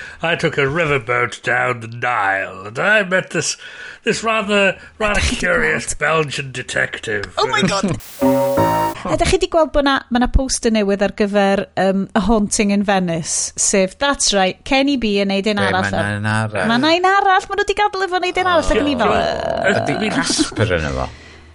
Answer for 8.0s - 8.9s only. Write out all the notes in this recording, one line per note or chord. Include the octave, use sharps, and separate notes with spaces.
C3 C#5 A#5
A1 A#5